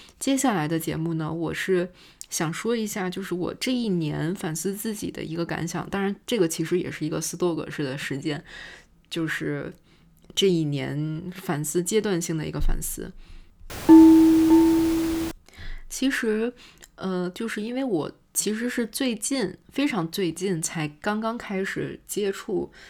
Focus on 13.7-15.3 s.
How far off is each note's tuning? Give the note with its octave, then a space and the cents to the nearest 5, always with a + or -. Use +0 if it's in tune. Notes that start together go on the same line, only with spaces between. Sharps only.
E4 -40
E4 -15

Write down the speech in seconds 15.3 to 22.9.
其实，呃，就是因为我其实是最近非常最近才刚刚开始接触